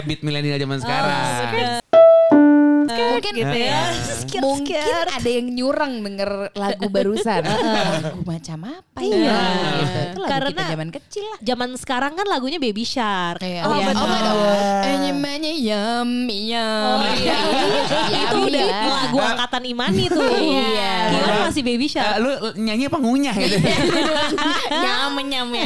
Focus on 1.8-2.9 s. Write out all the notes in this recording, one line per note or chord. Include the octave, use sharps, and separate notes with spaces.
E5
D4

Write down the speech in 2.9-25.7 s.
Mungkin gitu ya. Mungkin ada yang nyurang denger lagu barusan. lagu macam apa ya? Iya. Gitu. Itu lagu Karena- kita zaman kecil lah. Zaman sekarang kan lagunya Baby Shark. Iya. Oh, Iya. benar. Oh God. Eh, namanya yummy yum. Oh, iya. Itu Yummy udah ya. lagu angkatan Imani tuh. Iya. Kira masih Baby Shark. lu nyanyi apa ngunyah gitu? Nyam nyam ya.